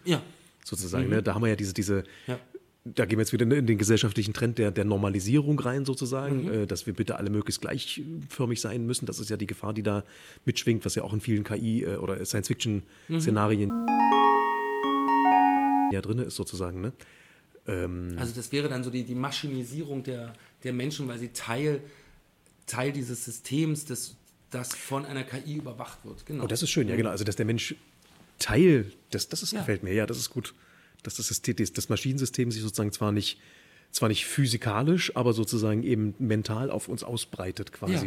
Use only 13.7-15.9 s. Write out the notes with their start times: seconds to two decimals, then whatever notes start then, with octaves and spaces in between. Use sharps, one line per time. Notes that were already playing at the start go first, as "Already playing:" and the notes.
Already playing: A#3
13.88 C#4 G#5
14.00 A#5
14.11 G#4 C#6
14.24 A#5
14.35 G#4
14.59 G#4
14.83 C#4 C#6
15.07 C#4 A#5
15.25 F#5
15.31 C#4 G#5
15.56 C#4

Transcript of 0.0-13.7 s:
Ja sozusagen. Ne? Mhm. Ne? Da haben wir ja diese, diese ja da gehen wir jetzt wieder in den gesellschaftlichen Trend der, der Normalisierung rein, sozusagen, mhm. äh, dass wir bitte alle möglichst gleichförmig sein müssen. Das ist ja die Gefahr, die da mitschwingt, was ja auch in vielen KI- äh, oder Science-Fiction-Szenarien mhm.